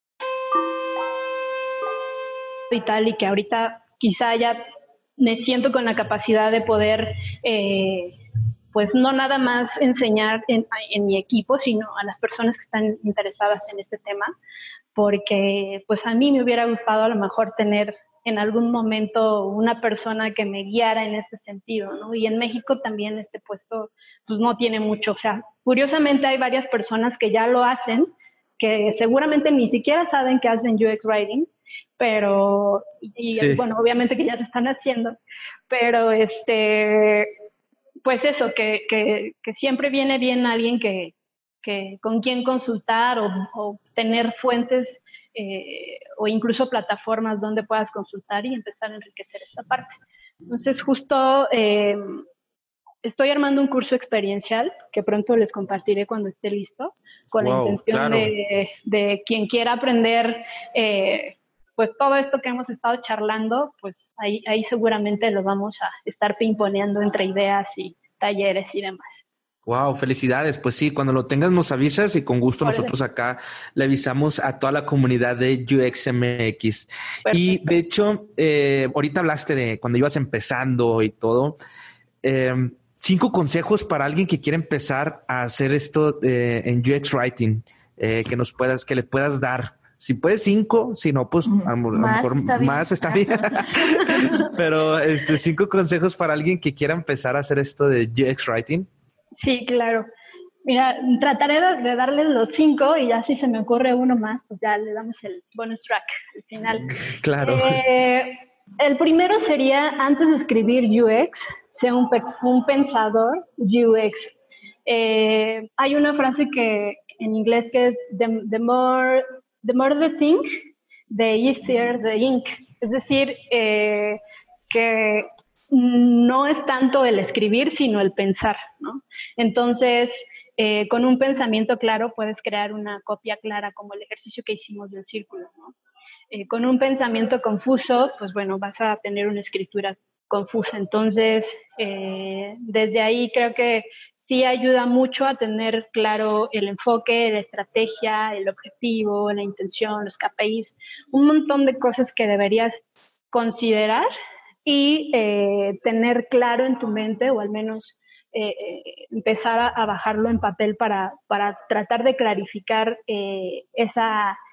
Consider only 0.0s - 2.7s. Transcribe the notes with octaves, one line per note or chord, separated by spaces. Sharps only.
C5
E4 D6
F#5 A#5 E6
A4 F#5